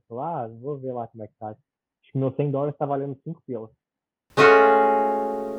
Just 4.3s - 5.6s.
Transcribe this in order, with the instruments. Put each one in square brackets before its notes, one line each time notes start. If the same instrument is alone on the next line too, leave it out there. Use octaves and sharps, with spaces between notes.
[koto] G#3 A3 C#4 F4 F#4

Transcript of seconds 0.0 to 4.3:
Falei, ah, vou ver lá como é que tá. Acho que meu 100 dólares tá valendo 5 pilas.